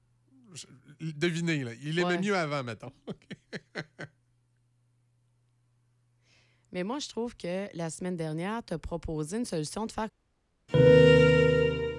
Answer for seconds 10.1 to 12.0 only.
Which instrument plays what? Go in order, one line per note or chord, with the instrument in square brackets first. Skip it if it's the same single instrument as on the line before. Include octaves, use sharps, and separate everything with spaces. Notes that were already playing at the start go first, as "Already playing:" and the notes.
[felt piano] D#2 C3 [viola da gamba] A#4 [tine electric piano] B4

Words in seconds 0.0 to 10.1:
Devinez, là. Il aimait Ouais. mieux avant, mettons. Mais moi, je trouve que la semaine dernière, tu as proposé une solution de faire